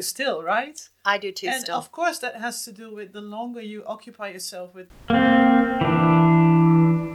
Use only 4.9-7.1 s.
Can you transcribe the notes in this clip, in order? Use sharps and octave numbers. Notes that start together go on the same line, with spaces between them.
A#3 C4
E3 D4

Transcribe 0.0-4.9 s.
still, right? I do too. and still, of course, that has to do with the longer you occupy yourself with